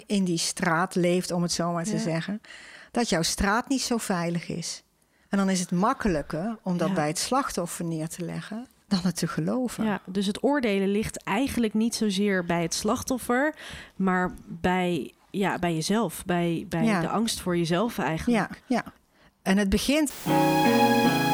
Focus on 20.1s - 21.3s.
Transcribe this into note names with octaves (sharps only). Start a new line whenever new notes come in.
F#2 D#3 F#3 C#4 G#5
B2 A#3 C#4
E2 C#3 E3